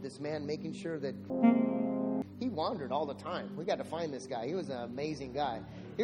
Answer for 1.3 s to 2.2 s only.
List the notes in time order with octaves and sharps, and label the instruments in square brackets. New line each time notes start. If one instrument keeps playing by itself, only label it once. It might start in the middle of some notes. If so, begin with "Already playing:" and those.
Already playing: [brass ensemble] C3 F3 G#3 C4
[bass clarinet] A#3